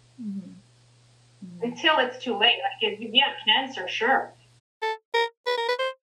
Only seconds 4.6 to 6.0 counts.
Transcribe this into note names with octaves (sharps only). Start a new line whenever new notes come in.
A4
A#4
B4
A#4
B4
C5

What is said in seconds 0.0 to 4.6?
mm-hmm. Mm-hmm. until it's too late. Like if you get cancer, sure,